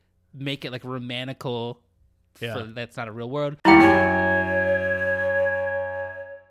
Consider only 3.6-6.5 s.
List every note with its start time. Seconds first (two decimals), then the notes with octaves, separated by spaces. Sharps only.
3.65 D#2 G3 E4 G4 G5
3.80 F#2 C#5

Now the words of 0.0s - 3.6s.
make it like romantical. Yeah. For, that's not a real word.